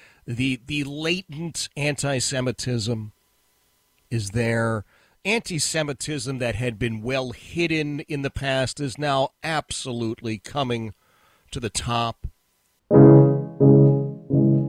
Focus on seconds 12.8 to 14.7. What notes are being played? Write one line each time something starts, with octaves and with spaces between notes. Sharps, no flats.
C#3 E3 G#3
C#3 E3 G#3
C#3 E3 G#3